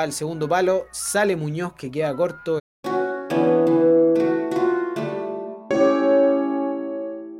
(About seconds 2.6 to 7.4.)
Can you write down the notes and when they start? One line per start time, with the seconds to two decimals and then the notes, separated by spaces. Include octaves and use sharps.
2.84 C#4 F#4
3.30 E3 B3 C#4 D4
3.67 E3
4.15 A3 F#4
4.51 F4 F#4
4.96 G3 A3
5.71 A3 C#4 E4 G4 C#5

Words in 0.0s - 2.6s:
al segundo palo. Sale Muñoz que queda corto